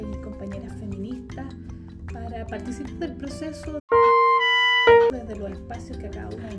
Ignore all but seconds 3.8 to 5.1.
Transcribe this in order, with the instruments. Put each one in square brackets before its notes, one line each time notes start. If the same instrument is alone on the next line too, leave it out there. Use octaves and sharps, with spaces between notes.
[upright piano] A#4 [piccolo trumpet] C6
[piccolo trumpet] B5
[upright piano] A#4